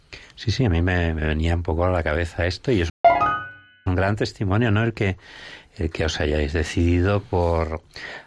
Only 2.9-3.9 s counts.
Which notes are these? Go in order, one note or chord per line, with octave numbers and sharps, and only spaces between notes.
F5
B5
G#5
D#6
F#6